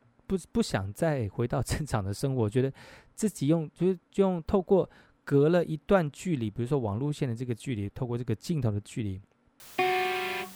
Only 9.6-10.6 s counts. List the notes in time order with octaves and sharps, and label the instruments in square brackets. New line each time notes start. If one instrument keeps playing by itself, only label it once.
[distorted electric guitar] G3 F4 [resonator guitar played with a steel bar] F#4